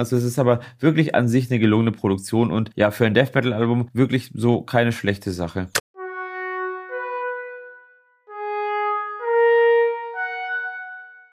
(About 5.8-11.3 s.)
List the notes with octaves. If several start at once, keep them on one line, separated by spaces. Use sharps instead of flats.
F#4
B4
G#4
A#4
F#5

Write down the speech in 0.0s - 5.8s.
Also es ist aber wirklich an sich eine gelungene Produktion und ja, für ein Death Metal Album wirklich so keine schlechte Sache.